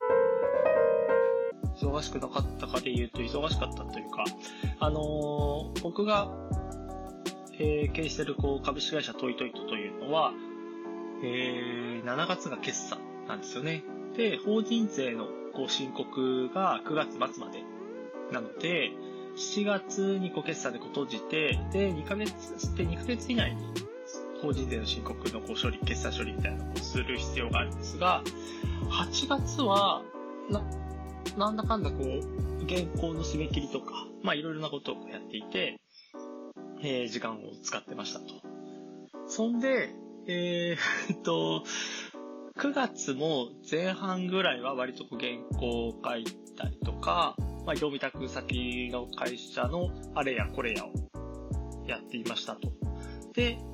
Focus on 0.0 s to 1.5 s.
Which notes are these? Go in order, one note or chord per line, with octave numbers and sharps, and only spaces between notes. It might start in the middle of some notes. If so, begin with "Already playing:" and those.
Already playing: A4 B4
A#4 C5
B4 C#5
C5 D5
C#5 D#5
A#4 C5
A#4 C5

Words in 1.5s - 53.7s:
忙しくなかったかで言うと忙しかったというか、あのー僕が、えー経営してるこう株式会社トイトイトというのは、えー7月が決算なんですよね。で、法人税のこう申告が9月末まで なので、7月にこう決算でこう閉じて、で、2ヶ月、で、2ヶ月以内に 法人税の申告のこう処理、決算処理みたいなのをする必要があるんですが、8月は、な、なんだかんだこう、現行の締め切りとか、まあいろいろなことをやっていて、えー時間を使ってましたと。そんで、えーっと、9月も前半ぐらいは割とこう原稿を書いたりとか、まあ、業務委託先の会社のあれやこれやを やっていましたと。で、